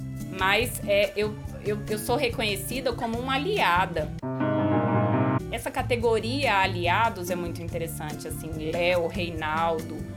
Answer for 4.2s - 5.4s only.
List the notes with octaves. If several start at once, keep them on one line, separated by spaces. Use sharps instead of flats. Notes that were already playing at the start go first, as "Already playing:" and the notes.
C3
G#2
G2
A#2
G#2
G#2
A#2
C3